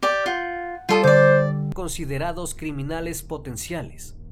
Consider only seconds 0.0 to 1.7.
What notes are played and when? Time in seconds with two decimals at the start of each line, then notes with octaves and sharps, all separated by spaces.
0.03 G4 D5
0.26 F4 F#5 G6
0.89 G3 F4 A4 D#6
1.03 D3 C5 D5 D6